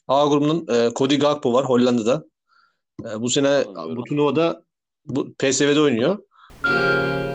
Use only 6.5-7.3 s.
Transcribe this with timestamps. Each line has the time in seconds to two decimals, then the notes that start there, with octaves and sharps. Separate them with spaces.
6.64 C#3 F3 A#3 G4 F6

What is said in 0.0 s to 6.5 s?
A grubundan e, Cody Gakpo var Hollanda'da. E, bu sene Tanıyorum. bu turnuvada bu PSV'de oynuyor.